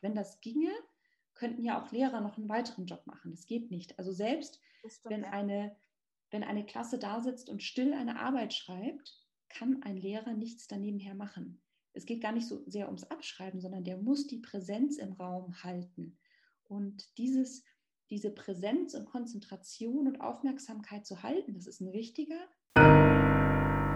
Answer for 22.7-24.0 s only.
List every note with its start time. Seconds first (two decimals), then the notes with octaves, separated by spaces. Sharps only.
22.76 G1 C3 D#4 A#4 F#6 D#7